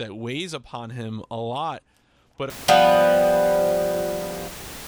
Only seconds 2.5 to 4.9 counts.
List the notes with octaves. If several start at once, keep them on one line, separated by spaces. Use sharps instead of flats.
F3 G3 B3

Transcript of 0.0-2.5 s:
that weighs upon him a lot. But